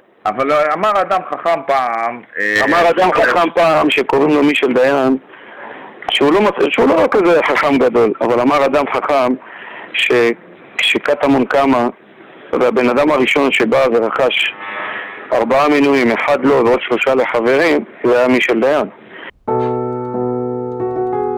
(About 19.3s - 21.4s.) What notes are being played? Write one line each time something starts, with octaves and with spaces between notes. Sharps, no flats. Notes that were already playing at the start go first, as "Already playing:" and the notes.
B2 A4
B2
B2 F#4
F#4
G#4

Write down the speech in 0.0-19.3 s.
אבל אמר אדם חכם פעם... אה, אמר אדם חכם פעם שקוראים לו מישל דיין, שהוא לא, שהוא לא כזה חכם גדול, אבל אמר אדם חכם שכשקטמון קמה, והבן אדם הראשון שבא ורכש ארבעה מינויים, אחד לו ועוד שלושה לחברים, זה היה מישל דיין.